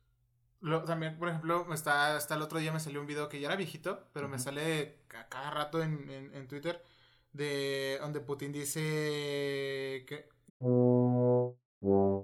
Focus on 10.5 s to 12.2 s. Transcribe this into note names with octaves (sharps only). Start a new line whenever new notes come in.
B2
G2